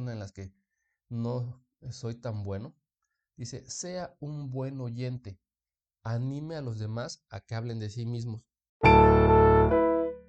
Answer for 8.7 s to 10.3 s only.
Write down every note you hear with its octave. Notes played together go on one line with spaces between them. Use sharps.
D1 A4 A5 D7
A4
E4 B4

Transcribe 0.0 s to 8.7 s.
una en las que no soy tan bueno. Dice, sea un buen oyente. Anime a los demás a que hablen de sí mismos.